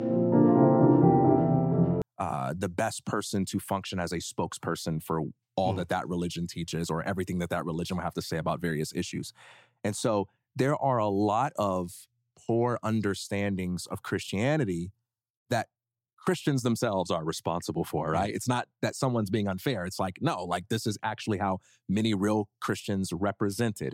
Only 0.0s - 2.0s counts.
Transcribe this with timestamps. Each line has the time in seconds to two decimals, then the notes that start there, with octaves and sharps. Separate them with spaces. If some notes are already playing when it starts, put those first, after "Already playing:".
Already playing: A#2 C4 E4
0.09 F3
0.32 D2 A#3 D4
0.47 F4
0.55 C3 C4 E4
0.78 E3 D4 F4
1.01 E2 G4 A#4
1.24 E2 E4 G4
1.48 C3
1.71 F2